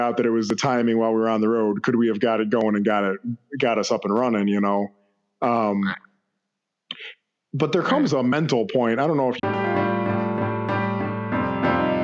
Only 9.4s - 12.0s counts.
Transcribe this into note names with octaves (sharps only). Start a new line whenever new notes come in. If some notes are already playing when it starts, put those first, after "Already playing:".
A2 G3 G4
G4
F4
A2 G3
A2 G3
A2 G3
A2 G3 G4
A2 G3
F2 C3 G3
F2 C3 G3 F4
D#4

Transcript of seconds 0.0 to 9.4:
out that it was the timing while we were on the road? Could we have got it going and got it got us up and running? You know. Um, but there comes a mental point. I don't know if